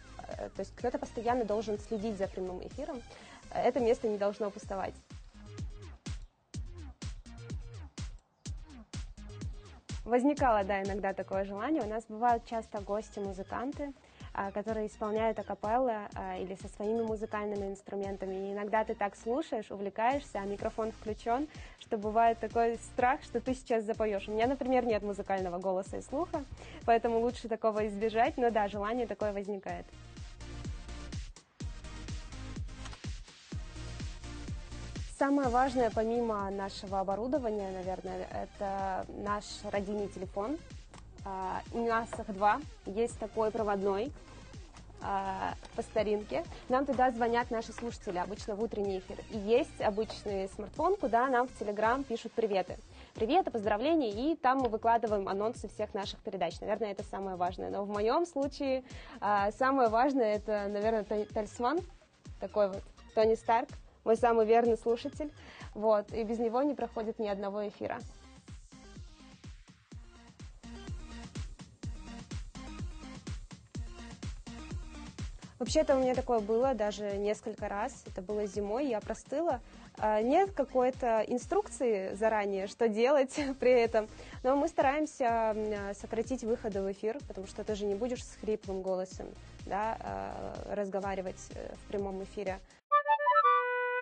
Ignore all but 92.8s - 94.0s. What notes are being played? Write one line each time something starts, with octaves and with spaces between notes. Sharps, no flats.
D5 D6
D5
A5
D5
B5
D5
E6
B4 D6